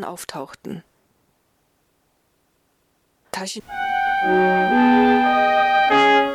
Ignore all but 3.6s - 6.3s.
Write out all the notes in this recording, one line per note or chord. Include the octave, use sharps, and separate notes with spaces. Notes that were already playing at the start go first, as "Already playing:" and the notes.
F#5 G5
F#3 D#4
B3 G#4 A5
D#5
C#4 G#4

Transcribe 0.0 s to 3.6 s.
auftauchten. Tashi